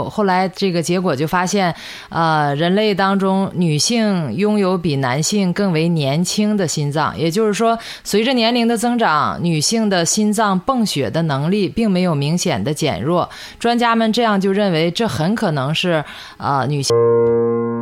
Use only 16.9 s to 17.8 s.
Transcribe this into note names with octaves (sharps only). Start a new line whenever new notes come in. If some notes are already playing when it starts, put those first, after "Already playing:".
Already playing: A#2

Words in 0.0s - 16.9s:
后来这个结果就发现，呃，人类当中女性拥有比男性更为年轻的心脏，也就是说，随着年龄的增长，女性的心脏泵血的能力并没有明显的减弱。专家们这样就认为，这很可能是呃女性。